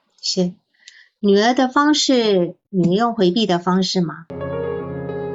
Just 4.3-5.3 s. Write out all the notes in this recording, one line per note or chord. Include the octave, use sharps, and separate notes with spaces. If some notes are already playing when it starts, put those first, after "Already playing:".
Already playing: F2 C#3 G#4 C#5
C#5
A#4
G#4
F2 C#3
G#4